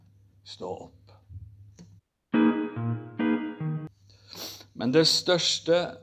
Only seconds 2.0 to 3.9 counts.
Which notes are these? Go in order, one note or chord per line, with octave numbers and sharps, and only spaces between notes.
A#3 D#4 G#4 B4
A#2
A#3 D#4 G#4 B4
D#3